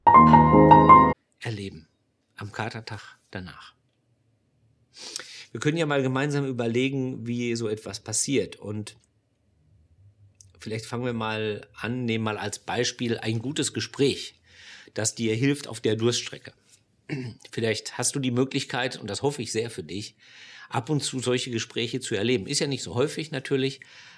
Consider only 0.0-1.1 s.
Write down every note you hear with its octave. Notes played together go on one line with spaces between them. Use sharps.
A#5
D#2 C6
A#5
D#3 G#3 C4
A#5
C6